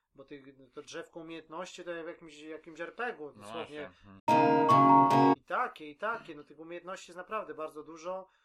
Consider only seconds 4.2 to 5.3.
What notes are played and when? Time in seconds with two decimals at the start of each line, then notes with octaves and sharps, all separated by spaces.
4.28 D#2 C#3 A#3 D#4 A#5
4.69 D#2 C#3 F#3 C#6
4.89 A#5
5.10 C#3 A#3 F#4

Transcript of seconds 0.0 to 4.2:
bo tych, to drzewko umiejętności to w jakimś, jakimś RPG-u No dosłownie mhm.